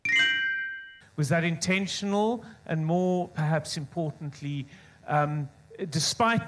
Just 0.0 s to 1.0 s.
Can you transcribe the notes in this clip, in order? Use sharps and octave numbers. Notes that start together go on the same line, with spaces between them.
G6 A#6 C7 D7 F#7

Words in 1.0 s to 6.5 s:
Was that intentional? And more, perhaps importantly, um, despite